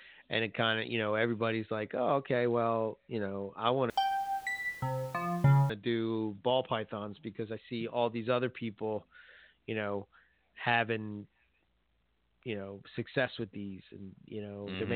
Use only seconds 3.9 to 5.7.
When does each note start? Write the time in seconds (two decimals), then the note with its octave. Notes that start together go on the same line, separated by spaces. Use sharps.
3.97 G5
4.47 B6
4.82 C3
5.15 F3
5.44 C#3